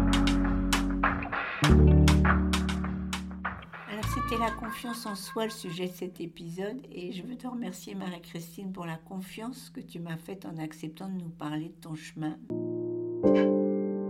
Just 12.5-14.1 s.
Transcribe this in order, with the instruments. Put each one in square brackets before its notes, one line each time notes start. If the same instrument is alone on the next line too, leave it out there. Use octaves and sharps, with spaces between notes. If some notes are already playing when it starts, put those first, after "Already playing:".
Already playing: [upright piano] A#2 F3 D#4
G3 D4 A4 C5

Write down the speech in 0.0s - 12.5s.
La confiance en soi le sujet de cet épisode et je veux te remercier Marie-Christine pour la confiance que tu m'as faite en acceptant de nous parler de ton chemin,